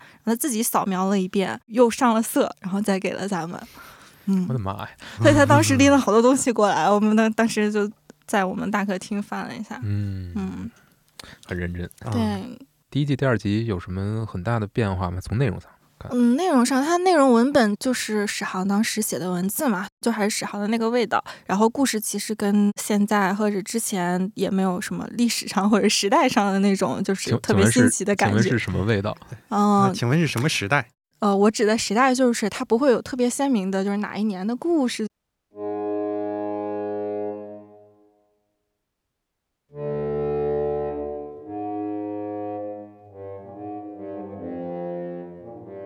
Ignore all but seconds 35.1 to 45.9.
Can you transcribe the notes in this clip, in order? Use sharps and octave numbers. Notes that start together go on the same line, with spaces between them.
G#2 G#3
D2 D3
G2
G#2
G#2
G2
A#2
G#2
G2
G#2
G2
F2
A#2
G#2
G2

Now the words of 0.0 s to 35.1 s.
然后自己扫描了一遍，又上了色，然后再给了咱们。嗯我，的妈呀！所以他当时拎 了好多东西过来，我们当当时就在我们大客厅翻了一下。嗯，嗯，很认真。啊对，第一季、第二集有什么很大的变化吗？从内容上，嗯，内容上它内容文本就是史航当时写的文字嘛，就还是史航的那个味道。然后故事其实跟现在或者之前也没有什么历史上或者时代上的那种就是特别新奇的感觉请问是。什么味道？那嗯，请问是什么时代？呃，我指的时代就是它不会有特别鲜明的，就是哪一年的故事。